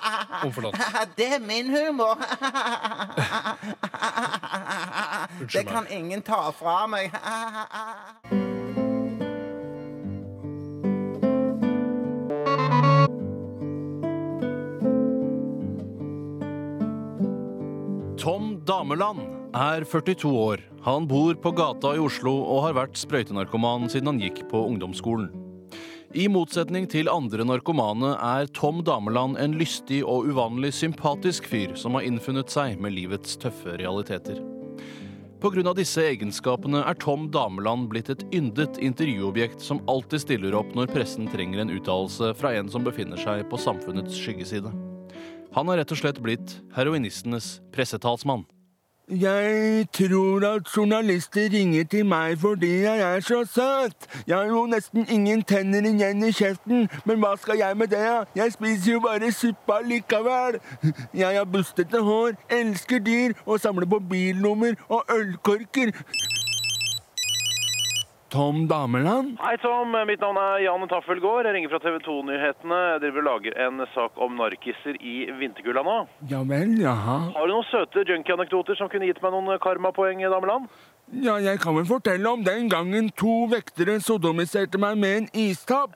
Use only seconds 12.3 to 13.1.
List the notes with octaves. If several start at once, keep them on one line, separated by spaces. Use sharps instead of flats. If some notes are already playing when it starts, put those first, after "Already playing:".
Already playing: D3
C#4
C4
B3
C#4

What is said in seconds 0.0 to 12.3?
Det er min humor. Det kan ingen ta fra meg.